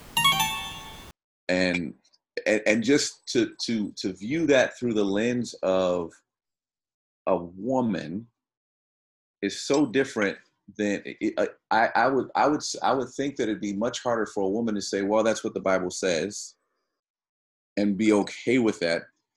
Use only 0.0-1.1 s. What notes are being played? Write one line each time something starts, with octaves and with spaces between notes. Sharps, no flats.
A#5
C#6
G5
A5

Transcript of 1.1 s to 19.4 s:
And and, and just to to to view that through the lens of a woman is so different than it, I, I would I would I would think that it'd be much harder for a woman to say, well, that's what the Bible says, and be okay with that.